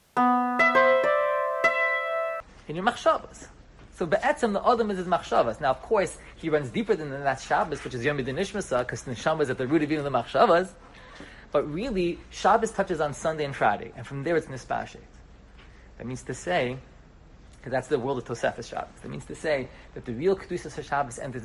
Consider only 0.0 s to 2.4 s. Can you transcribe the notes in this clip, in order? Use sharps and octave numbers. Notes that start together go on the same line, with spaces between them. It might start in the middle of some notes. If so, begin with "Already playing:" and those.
B3
E5
C5
D5
E5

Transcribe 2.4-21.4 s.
In your machshavas. So be'etzem, the Adam is his machshavas. Now, of course, he runs deeper than that Shabbos, which is Yom Nishmasa, because uh, Neshama is at the root of even the machshavas. But really, Shabbos touches on Sunday and Friday, and from there it's Nispashet. That means to say, because that's the world of Tosefes Shabbos. That means to say that the real Kedusha of Shabbos enters